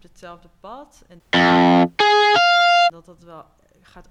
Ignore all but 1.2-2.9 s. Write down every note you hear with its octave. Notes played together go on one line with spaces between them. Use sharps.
F2
G#4
F5